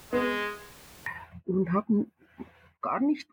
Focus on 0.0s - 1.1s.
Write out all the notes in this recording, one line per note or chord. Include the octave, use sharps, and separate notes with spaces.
G#3 B3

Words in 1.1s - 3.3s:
und haben gar nicht